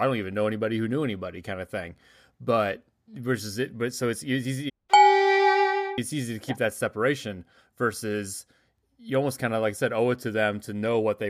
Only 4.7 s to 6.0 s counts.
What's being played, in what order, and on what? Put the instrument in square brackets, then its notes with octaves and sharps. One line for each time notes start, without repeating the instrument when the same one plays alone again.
[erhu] G4 [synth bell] G#5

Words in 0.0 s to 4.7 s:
Or I don't even know anybody who knew anybody, kind of thing. But versus it, but so it's easy.